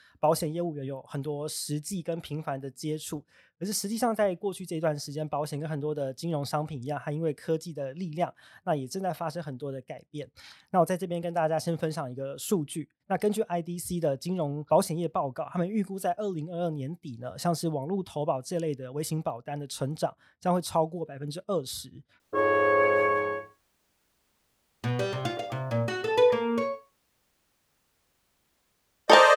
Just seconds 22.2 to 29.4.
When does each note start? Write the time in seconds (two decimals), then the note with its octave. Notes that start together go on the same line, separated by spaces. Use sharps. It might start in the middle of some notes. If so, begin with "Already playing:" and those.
22.33 F2 G#2 C#5
24.84 B2
24.99 G3
25.13 C3
25.25 F4
25.39 F5
25.52 C3
25.71 A#2
25.88 F#4
26.04 A4
26.18 B4
26.32 A#3
26.58 C#5
29.10 A4 A#4 C5 D5 D#5 A5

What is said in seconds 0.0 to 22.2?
保险业务员有很多实际跟频繁的接触。可是实际上，在过去这段时间，保险跟很多的金融商品一样，它因为科技的力量，那也正在发生很多的改变。那我在这边跟大家先分享一个数据。那根据 IDC 的金融保险业报告，他们预估在二零二二年底呢，像是网络投保这类的微型保单的成长将会超过百分之二十。